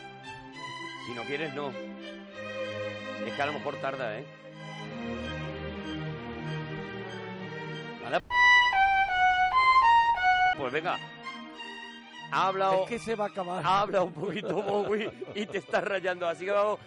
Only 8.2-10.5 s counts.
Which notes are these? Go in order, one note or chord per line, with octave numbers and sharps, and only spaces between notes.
B5
G5
F#5
C6
A#5
F#5